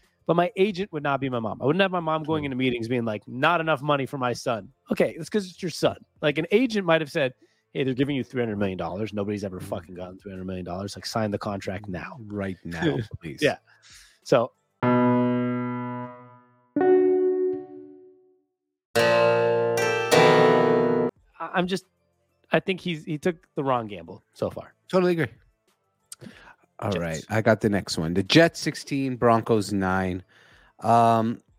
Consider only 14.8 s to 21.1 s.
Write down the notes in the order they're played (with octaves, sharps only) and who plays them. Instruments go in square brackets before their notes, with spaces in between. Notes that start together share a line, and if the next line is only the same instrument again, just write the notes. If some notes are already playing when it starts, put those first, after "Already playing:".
[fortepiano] B2
[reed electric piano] D4 F#4
[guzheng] A#2 F3
G4 A4
F2 B2 D#3 E3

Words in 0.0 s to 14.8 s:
But my agent would not be my mom. I wouldn't have my mom going into meetings being like, not enough money for my son. Okay, it's because it's your son. Like an agent might have said, Hey, they're giving you $300 million. Nobody's ever fucking gotten $300 million. Like, sign the contract now. Right now, please. Yeah. So